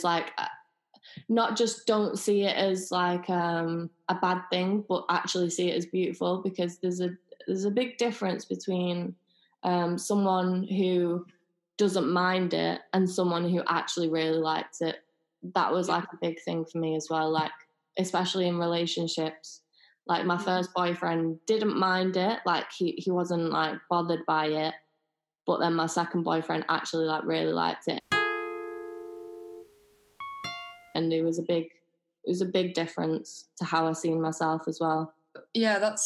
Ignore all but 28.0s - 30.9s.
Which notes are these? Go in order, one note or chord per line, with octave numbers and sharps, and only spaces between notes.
F4 G#4 A4
C#6
F5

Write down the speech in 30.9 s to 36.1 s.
and it was a big it was a big difference to how I seen myself as well. Yeah, that's